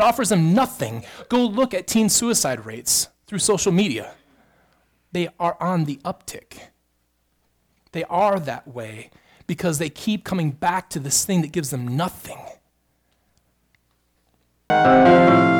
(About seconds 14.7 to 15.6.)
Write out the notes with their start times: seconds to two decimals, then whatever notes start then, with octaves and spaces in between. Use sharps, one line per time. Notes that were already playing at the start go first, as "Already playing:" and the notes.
Already playing: D#3 G#3 F#5
14.85 C3
15.05 F3 F5
15.27 A2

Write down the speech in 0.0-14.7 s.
offers them nothing. Go look at teen suicide rates through social media, they are on the uptick. They are that way because they keep coming back to this thing that gives them nothing.